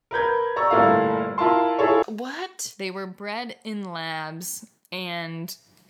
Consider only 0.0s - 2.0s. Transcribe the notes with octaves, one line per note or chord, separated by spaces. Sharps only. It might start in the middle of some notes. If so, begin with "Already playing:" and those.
A#4 B4 G6 G#6
D5 A#5 C#6 E6
G1 A#2 A3 E4 F5 A#5
E4 F4 A#4 A5 C6
E4 F4 G#4 A4 C#5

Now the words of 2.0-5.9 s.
What? They were bred in labs, and